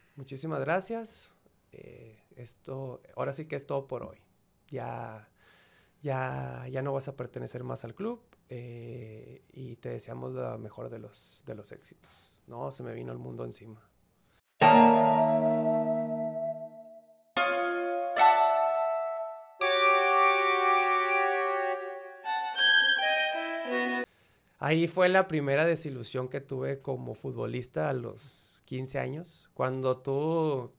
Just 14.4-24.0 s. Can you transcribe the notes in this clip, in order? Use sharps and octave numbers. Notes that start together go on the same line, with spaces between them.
D#3 A#3 C#5 D#5 E5 G5 A5
F4 C#5 D#5
D5 E5 F#5 A5
F#4 G4 C#5 D6
F#5 A5
G6 G#6
D#5 G5
E4
B3 F#4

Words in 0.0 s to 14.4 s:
muchísimas gracias. Eh, esto, ahora sí que es todo por hoy. Ya, ya, ya no vas a pertenecer más al club eh, y te deseamos la mejor de los, de los éxitos. No, se me vino el mundo encima.